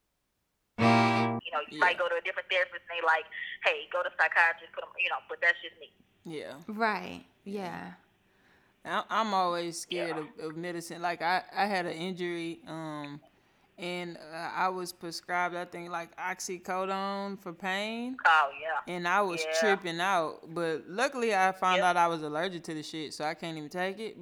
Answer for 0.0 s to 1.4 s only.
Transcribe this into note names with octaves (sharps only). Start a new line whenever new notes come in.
A#2 A#3 E4 G4